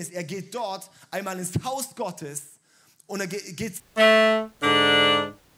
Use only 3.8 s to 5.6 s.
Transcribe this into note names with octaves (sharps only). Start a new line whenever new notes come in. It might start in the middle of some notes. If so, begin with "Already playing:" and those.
A3
G#2 D3 D4